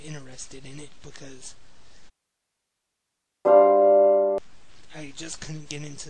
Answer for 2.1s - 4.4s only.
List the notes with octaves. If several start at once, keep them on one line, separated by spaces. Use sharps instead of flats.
G3 D4 C5 F5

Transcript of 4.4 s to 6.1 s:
I just couldn't get into